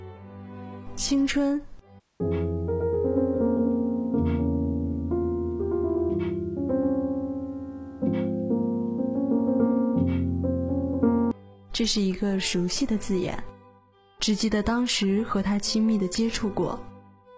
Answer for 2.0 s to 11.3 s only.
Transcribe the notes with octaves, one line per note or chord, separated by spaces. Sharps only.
F2 E3 G#4
A#4
A#4
G#4
C4
C#4
C4
C4
A#3
A#3
C4
E2 C#3 E3 A#3
C#4
F4
G4
F4
E4
F4
G2 E3
C#4
C4
C#4
G#2 F3 C4
A#3
C4
C#4
A#3
C4
A#3
C4
F2 C3 F3
C4
C#4
C4
A#3